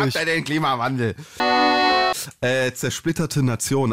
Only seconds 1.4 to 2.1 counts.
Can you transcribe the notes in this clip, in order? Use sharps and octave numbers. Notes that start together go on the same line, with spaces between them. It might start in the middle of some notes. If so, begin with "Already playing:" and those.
Already playing: B3 D4 F#4
B3
A3 C4